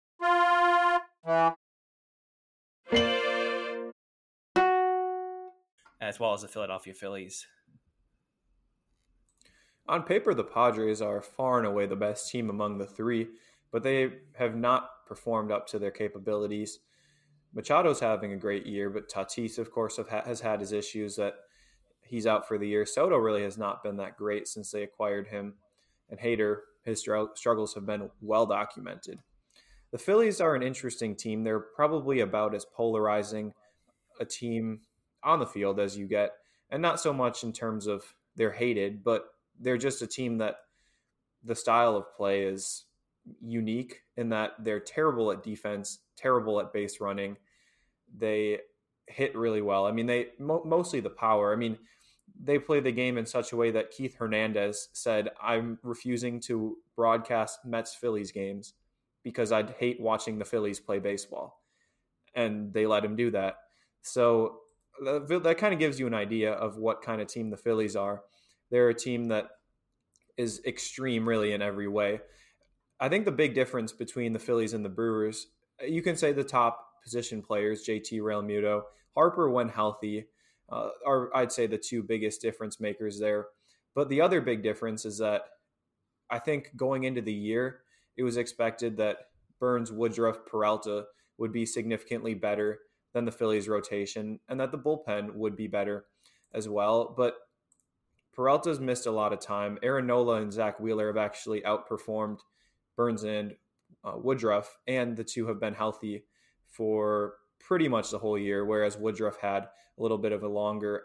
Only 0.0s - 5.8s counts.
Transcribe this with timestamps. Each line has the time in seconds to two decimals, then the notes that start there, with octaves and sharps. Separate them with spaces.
0.22 F4
1.26 E3
2.92 A#3 F4 C5 D5 C7 F#7
4.56 F#4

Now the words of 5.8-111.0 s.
as well as the Philadelphia Phillies? On paper, the Padres are far and away the best team among the three, but they have not performed up to their capabilities. Machado's having a great year, but Tatis, of course, ha- has had his issues that he's out for the year. Soto really has not been that great since they acquired him, and Hader, his struggles have been well documented. The Phillies are an interesting team. They're probably about as polarizing a team on the field as you get, and not so much in terms of they're hated, but they're just a team that the style of play is unique in that they're terrible at defense, terrible at base running. They hit really well. I mean, they mo- mostly the power. I mean, they play the game in such a way that Keith Hernandez said, I'm refusing to broadcast Mets Phillies games because I'd hate watching the Phillies play baseball. And they let him do that. So that, that kind of gives you an idea of what kind of team the Phillies are. They're a team that is extreme, really, in every way. I think the big difference between the Phillies and the Brewers, you can say the top position players, JT Realmuto, Harper, when healthy, uh, are I'd say the two biggest difference makers there. But the other big difference is that I think going into the year, it was expected that Burnes, Woodruff, Peralta would be significantly better than the Phillies rotation and that the bullpen would be better as well. But Peralta's missed a lot of time. Aaron Nola and Zack Wheeler have actually outperformed Burnes and uh, Woodruff, and the two have been healthy for pretty much the whole year, whereas Woodruff had a little bit of a longer